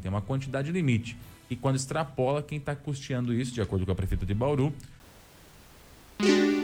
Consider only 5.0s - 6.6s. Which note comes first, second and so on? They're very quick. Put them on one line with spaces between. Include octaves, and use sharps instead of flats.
G#3 F#4 G4 D4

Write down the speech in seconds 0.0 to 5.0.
Tem uma quantidade limite. E quando extrapola, quem está custeando isso, de acordo com a prefeitura de Bauru,